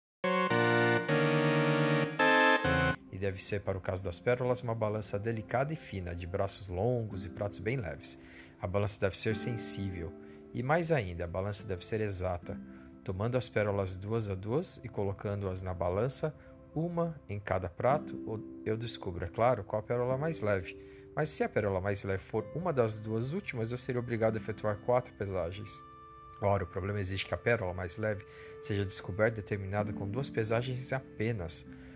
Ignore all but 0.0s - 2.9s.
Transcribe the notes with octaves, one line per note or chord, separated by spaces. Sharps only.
F#3 C5 C#5
A#2 F3 D4 A#4 F#5
D3 D#3 A#3 C#4
C4 D#4 A4 G#5 A5 E6
E2 C#3 C4 F#5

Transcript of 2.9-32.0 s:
e deve ser, para o caso das pérolas, uma balança delicada e fina, de braços longos e pratos bem leves. A balança deve ser sensível e mais ainda, a balança deve ser exata, tomando as pérolas duas a duas e colocando-as na balança, uma em cada prato, eu descubro, é claro, qual a pérola mais leve. Mas se a pérola mais leve for uma das duas últimas, eu seria obrigado a efetuar quatro pesagens. Ora, o problema exige que a pérola mais leve seja descoberta e determinada com duas pesagens apenas,